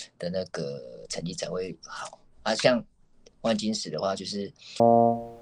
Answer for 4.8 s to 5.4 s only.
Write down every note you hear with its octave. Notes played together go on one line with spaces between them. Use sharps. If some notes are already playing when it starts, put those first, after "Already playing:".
Already playing: A#2